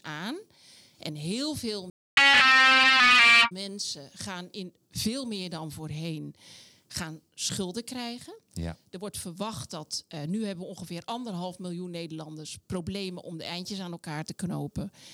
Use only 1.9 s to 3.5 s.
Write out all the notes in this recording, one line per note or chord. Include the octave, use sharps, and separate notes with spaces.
C#4
B3
C4
B3
A#3